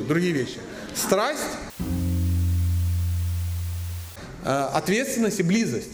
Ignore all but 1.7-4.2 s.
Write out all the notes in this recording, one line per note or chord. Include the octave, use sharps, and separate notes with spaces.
F2 D#4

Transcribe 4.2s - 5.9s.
э, ответственность и близость.